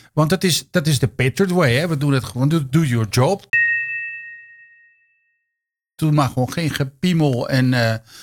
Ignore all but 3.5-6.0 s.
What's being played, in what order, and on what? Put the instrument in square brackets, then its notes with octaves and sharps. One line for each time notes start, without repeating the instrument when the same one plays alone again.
[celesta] A#6 E7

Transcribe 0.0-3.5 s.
Want dat is, dat is de Patriot way. Hè? We doen het gewoon, do, do your job.